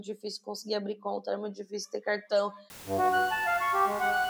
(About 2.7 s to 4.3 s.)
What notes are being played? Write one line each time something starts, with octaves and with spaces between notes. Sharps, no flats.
G2
F#4
F#6
A5
F5
C#6
G4
G#3
F#5
F#6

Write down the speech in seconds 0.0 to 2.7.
difícil conseguir abrir conta, era muito difícil ter cartão,